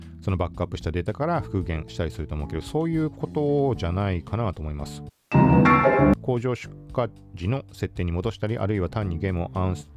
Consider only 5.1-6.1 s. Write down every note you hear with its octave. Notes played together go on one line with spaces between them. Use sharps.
D#2 C3 F4 A#5 E7
D#2 B3 C#4
C#6 E6 F6 A6 C7 D7
G4 B4 C5 E5 G#5
D2 G2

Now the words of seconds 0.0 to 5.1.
そのバックアップしたデータから復元したりすると思うけど、そういうことじゃないかなと思います。